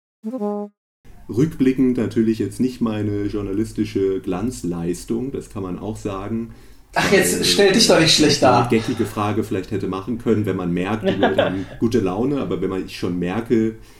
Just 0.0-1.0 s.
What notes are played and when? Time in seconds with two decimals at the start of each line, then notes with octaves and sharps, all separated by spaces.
0.24 A3
0.31 C4
0.39 G#3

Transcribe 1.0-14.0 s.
rückblickend natürlich jetzt nicht meine journalistische Glanzleistung, das kann man auch sagen. Ach, jetzt stell dich doch nicht schlecht dar. Eine geckige Frage vielleicht hätte machen können, wenn man merkt, die Leute haben gute Laune, aber wenn man ich schon merke,